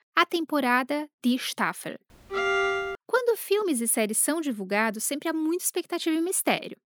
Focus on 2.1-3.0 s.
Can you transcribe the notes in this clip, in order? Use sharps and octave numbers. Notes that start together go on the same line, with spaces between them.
G4 F5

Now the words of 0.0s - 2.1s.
A temporada, die Staffel.